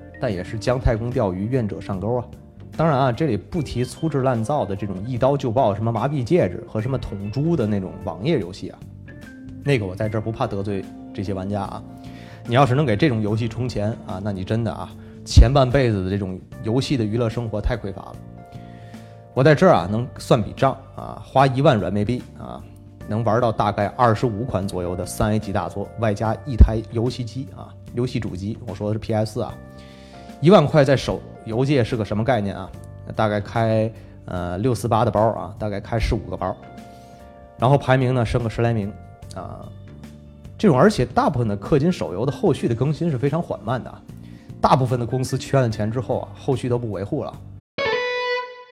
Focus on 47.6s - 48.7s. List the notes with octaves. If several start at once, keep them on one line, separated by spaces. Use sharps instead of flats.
C#5
A4
B4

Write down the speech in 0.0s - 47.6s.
但也是姜太公钓鱼，愿者上钩啊！当然啊，这里不提粗制滥造的这种一刀就爆，什么麻痹戒指和什么捅珠的那种网页游戏啊，那个我在这儿不怕得罪这些玩家啊。你要是能给这种游戏充钱啊，那你真的啊，前半辈子的这种游戏的娱乐生活太匮乏了。我在这儿啊，能算笔账啊，花一万软妹币啊，能玩到大概二十五款左右的三 A 级大作，外加一台游戏机啊，游戏主机，我说的是 PS 啊。一万块在手游界是个什么概念啊？大概开呃六四八的包啊，大概开十五个包，然后排名呢升个十来名啊。这种而且大部分的氪金手游的后续的更新是非常缓慢的，大部分的公司圈了钱之后啊，后续都不维护了，